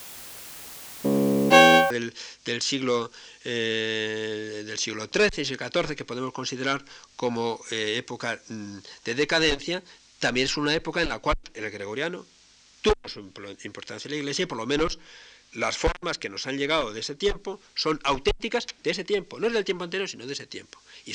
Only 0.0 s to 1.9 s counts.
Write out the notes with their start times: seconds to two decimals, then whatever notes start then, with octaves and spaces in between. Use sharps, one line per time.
1.04 C#2
1.51 E2 C#5 G5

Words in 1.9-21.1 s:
del, siglo, eh, del siglo XIII y XIV, que podemos considerar como eh, época mm, de decadencia, también es una época en la cual el gregoriano tuvo su importancia en la Iglesia y por lo menos las formas que nos han llegado de ese tiempo son auténticas de ese tiempo, no es del tiempo anterior, sino de ese tiempo. Y